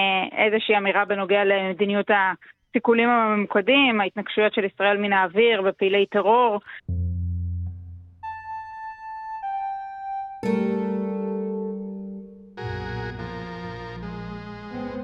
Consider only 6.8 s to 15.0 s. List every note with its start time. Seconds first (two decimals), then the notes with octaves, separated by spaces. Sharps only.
6.89 F2
8.23 A5
8.73 A5
9.43 G5
10.43 G3 A3 A4 A#4
12.57 B1 F#2 A#2 F#4 G#4 A#4
13.19 F3 A#4
13.62 A#1
14.03 G#3
14.70 B3 C4